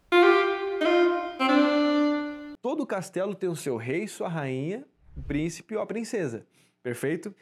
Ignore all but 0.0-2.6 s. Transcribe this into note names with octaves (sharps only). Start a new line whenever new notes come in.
F4
G4
D#4
F4
C4
D4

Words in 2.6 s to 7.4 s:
Todo castelo tem o seu rei, sua rainha, o príncipe ou a princesa. Perfeito?